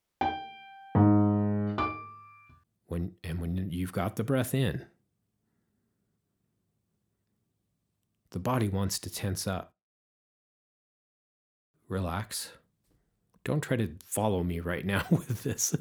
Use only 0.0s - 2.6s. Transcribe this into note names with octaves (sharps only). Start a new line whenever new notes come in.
G5
G#2
D6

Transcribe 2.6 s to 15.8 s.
When and when you've got the breath in, The body wants to tense up. Relax. Don't try to follow me right now with this.